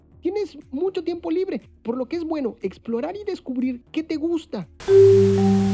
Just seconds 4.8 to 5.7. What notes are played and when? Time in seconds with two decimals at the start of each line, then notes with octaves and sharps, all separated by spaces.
4.88 G#2 G4
5.12 G3
5.38 G3